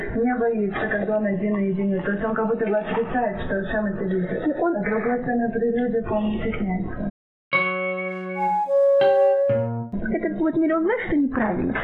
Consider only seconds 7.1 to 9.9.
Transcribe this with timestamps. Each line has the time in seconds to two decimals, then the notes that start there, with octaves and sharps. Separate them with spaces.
7.53 F#3 C#5
8.37 G#5
8.67 C#5
9.01 G4
9.49 A#2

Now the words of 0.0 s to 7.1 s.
не боится, когда он один наедине. То есть он как будто бы отрицает, что Шем это видит. Он... А с другой стороны, при людях он стесняется.